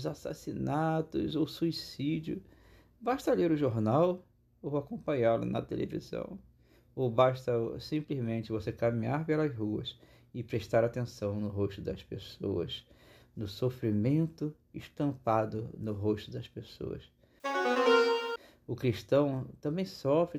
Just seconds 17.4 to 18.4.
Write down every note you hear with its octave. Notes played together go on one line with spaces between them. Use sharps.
C#4
F#4
B3
C4
A#4